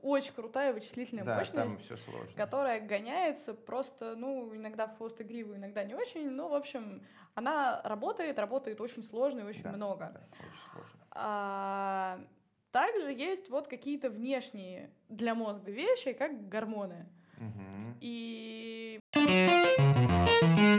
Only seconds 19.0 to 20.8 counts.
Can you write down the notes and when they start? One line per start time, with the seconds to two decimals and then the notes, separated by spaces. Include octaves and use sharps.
19.16 D4
19.28 F#3
19.47 F4
19.64 C5
19.78 C#3
19.96 B2
20.09 F2
20.26 A#4
20.42 E3
20.57 G#3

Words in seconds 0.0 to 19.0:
очень крутая вычислительная мощность, которая гоняется просто, ну, иногда в хвост и гриву, иногда не очень, но, в общем, она работает, работает очень сложно и очень много. А, также есть вот какие-то внешние для мозга вещи, как гормоны. И